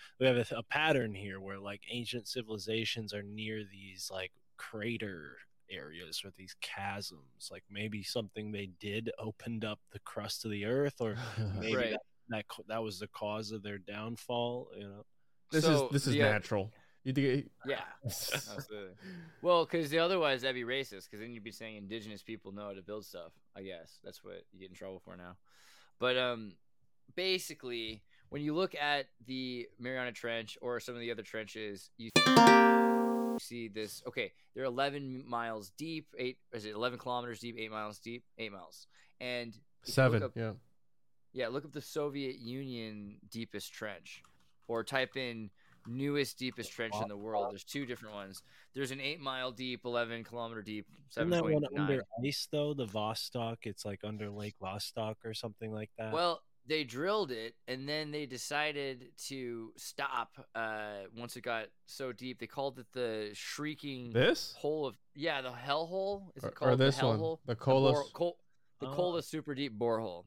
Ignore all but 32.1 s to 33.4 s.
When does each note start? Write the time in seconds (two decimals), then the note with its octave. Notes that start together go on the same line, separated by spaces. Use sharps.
32.16 D5
32.26 C4
32.37 A#3
32.47 G4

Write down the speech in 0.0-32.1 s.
we have a, a pattern here where like ancient civilizations are near these like crater areas or these chasms. Like maybe something they did opened up the crust of the earth, or maybe Right. that, that that was the cause of their downfall. You know, this So, is this is yeah. natural. You think Yeah. Absolutely. Well, because otherwise that'd be racist. Because then you'd be saying indigenous people know how to build stuff. I guess that's what you get in trouble for now. But um, basically, when you look at the Mariana Trench or some of the other trenches, you